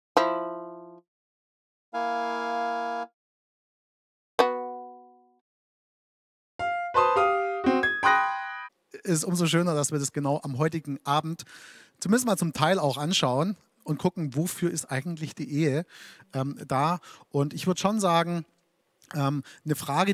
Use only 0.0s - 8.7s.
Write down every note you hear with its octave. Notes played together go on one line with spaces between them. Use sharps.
F3 E4
A#3 E4 F5 G#5
B3 F#4
F5
B4 C5 A5 C6 D#6
G4 F5 D#6
C4 F#4
G#6
G5 B5 C6 D#6 F#6 A#6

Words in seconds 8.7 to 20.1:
ist es umso schöner, dass wir das genau am heutigen Abend zumindest mal zum Teil auch anschauen und gucken, wofür ist eigentlich die Ehe ähm, da. Und ich würde schon sagen, ähm, eine Frage,